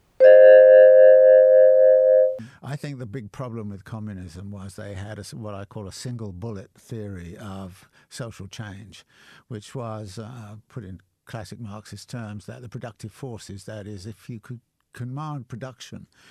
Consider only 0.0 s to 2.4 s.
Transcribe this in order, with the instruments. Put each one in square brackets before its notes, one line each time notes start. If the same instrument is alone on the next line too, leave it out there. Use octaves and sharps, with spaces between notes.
[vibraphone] C5 D#5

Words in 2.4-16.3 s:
I think the big problem with communism was they had a what I call a single bullet theory of social change, which was uh, put in classic Marxist terms that the productive forces, that is, if you could command production,